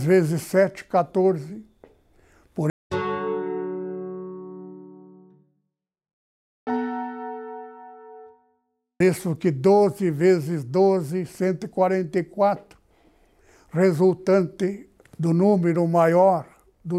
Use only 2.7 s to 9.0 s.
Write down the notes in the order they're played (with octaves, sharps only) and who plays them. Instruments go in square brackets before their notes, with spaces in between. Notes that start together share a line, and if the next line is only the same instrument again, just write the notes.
[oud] D3 F#3
[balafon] B3 [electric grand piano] A4 F#5 A#5